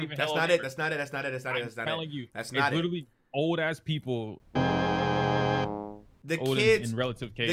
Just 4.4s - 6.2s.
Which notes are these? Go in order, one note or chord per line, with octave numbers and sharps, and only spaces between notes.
F1 G#2 C3 G#4 G5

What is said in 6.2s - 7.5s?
The old in- kids- in, relative case.